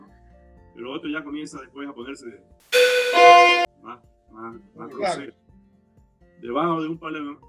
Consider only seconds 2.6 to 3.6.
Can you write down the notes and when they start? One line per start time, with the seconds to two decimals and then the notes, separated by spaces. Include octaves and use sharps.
2.73 B4
3.14 F4